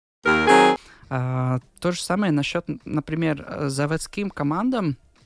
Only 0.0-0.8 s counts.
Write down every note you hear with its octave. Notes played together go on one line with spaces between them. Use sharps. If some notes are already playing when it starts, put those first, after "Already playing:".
D#2 A#4
D#3 F#3 C4 G#4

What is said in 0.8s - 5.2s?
А, то же самое насчет, например, заводским командам,